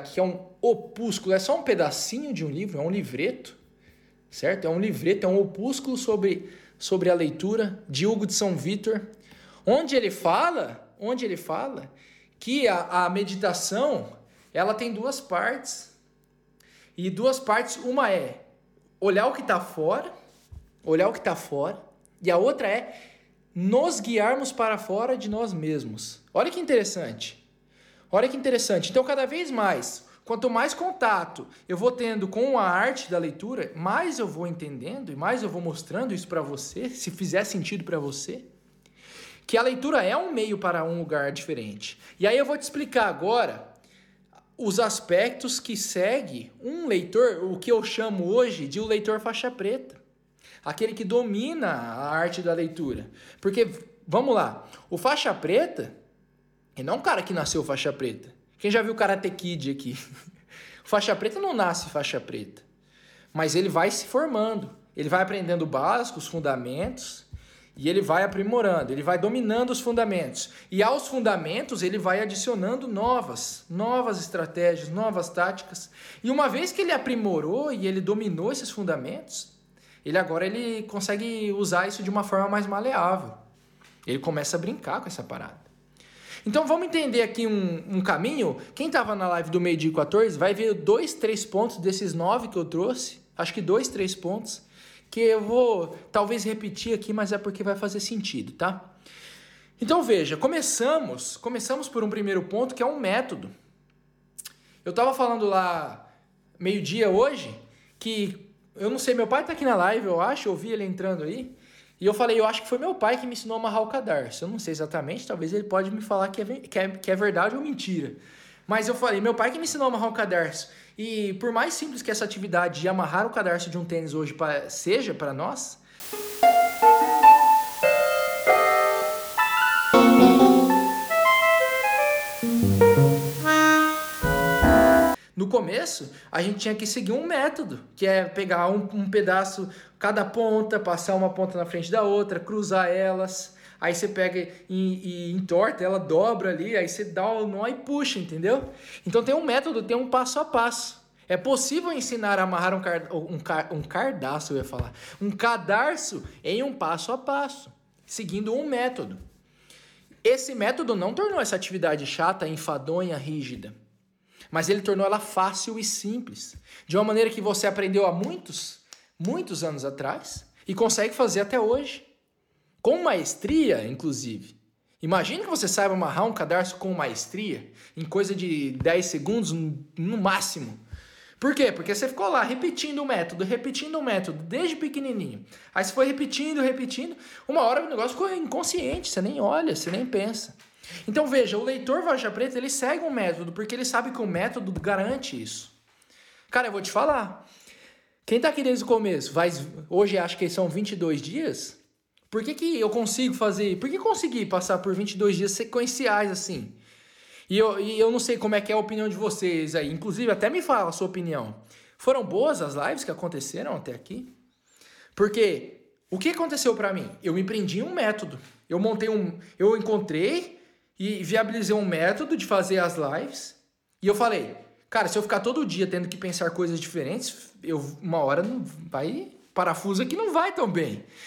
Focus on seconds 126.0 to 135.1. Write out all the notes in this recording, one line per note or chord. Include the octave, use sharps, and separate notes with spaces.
G#4
F5
A#4 A5
D#4 F#5
D5 A5 B5
C5 D5 D#5 F5 E7
G4 A4 C5 D#5 F#5 C7
A5 B5 E6 A6
F6 F#6
A#3 C4 F4 A#4 C#6 E6
F#3 B3 C4 F#4
C4 G4
A5
E5
C6
E5
C5
G#5
D5
A#3
G2
A#4
C#3
D#4
C#3 E3 B4
D#2 C4 D4 E4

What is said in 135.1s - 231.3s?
no começo a gente tinha que seguir um método, que é pegar um, um pedaço, cada ponta, passar uma ponta na frente da outra, cruzar elas. Aí você pega e, e entorta, ela dobra ali, aí você dá o nó e puxa, entendeu? Então tem um método, tem um passo a passo. É possível ensinar a amarrar um, car um, car um cardaço, eu ia falar, um cadarço em um passo a passo, seguindo um método. Esse método não tornou essa atividade chata, enfadonha, rígida, mas ele tornou ela fácil e simples, de uma maneira que você aprendeu há muitos, muitos anos atrás e consegue fazer até hoje, com maestria, inclusive. Imagine que você saiba amarrar um cadarço com maestria, em coisa de 10 segundos no máximo. Por quê? Porque você ficou lá repetindo o método, repetindo o método, desde pequenininho. Aí você foi repetindo, repetindo. Uma hora o negócio ficou inconsciente, você nem olha, você nem pensa. Então veja, o leitor Varja Preta, ele segue um método, porque ele sabe que o método garante isso. Cara, eu vou te falar. Quem tá aqui desde o começo, vai, hoje acho que são 22 dias, por que, que eu consigo fazer, por que consegui passar por 22 dias sequenciais assim? E eu, e eu não sei como é que é a opinião de vocês aí. Inclusive, até me fala a sua opinião. Foram boas as lives que aconteceram até aqui? Porque o que aconteceu para mim? Eu me prendi em um método. Eu montei um. Eu encontrei e viabilizei um método de fazer as lives. E eu falei, cara, se eu ficar todo dia tendo que pensar coisas diferentes, eu, uma hora não vai. Parafuso aqui não vai tão bem.